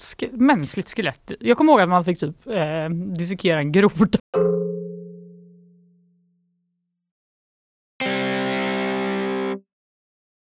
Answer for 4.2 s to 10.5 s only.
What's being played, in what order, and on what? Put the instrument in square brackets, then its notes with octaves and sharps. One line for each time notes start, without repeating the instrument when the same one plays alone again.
[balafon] F3 G#4 A4 C5
[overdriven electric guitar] G3 C4